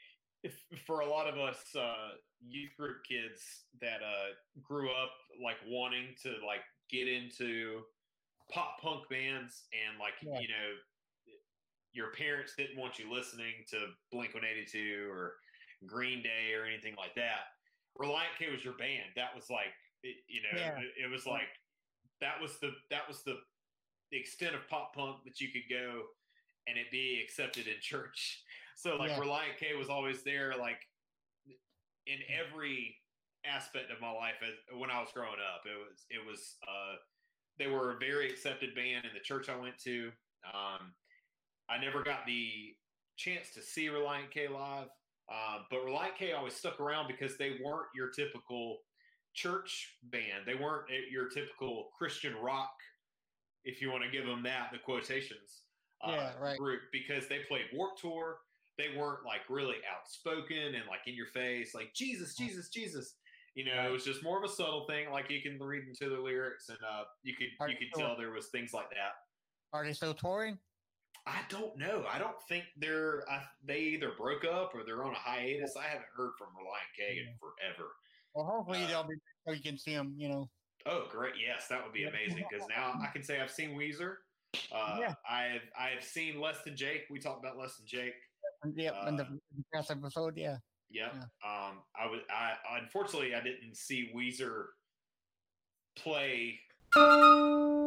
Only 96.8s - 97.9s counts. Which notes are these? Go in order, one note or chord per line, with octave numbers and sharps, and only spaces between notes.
F6
D4 D#6
F6
D#6